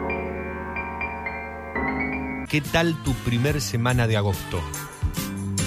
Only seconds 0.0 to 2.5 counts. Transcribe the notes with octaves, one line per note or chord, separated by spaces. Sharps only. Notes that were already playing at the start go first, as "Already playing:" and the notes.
Already playing: D#2 C#3 F#3 A3 C7
D7
D7
D7
C7
D2 C3 D#3 G#3 B6
C7
C#7
D7